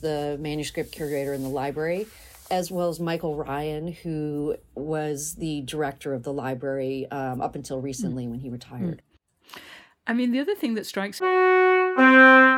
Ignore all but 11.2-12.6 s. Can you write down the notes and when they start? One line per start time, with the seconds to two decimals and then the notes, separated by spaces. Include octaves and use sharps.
11.21 F#4
11.98 C4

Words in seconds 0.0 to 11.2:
the manuscript curator in the library, as well as Michael Ryan, who was the director of the library um, up until recently mm. when he retired. Mm. I mean, the other thing that strikes